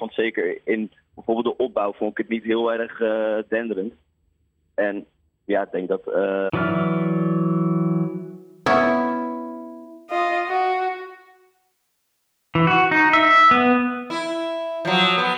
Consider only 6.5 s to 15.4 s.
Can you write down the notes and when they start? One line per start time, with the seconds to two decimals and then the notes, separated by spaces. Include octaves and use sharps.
6.53 E3 F#3 D5 E5 F6
8.66 B3 C#4 E4
10.10 F4 D#5
10.48 F#4
12.55 E3
12.67 F#4
12.91 D#4
13.13 E5
13.51 B3
14.10 E4
14.85 F3 F#3
15.18 B3